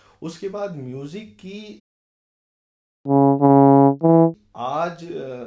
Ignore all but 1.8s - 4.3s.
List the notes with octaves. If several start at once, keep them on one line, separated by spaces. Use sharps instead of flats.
C#3
C#3
E3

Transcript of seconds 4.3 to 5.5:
आज